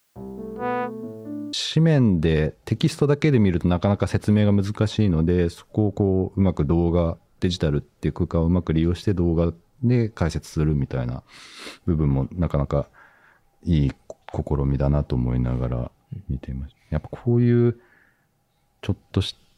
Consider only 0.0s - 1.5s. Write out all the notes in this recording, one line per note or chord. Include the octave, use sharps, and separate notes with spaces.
C2
A3
B2 B3
A3
A2
D4